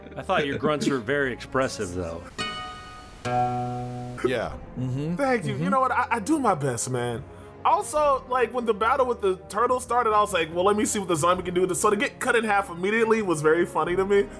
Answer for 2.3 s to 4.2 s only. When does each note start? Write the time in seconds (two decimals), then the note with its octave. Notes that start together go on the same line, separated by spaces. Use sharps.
2.39 D#5 F#5
3.25 B2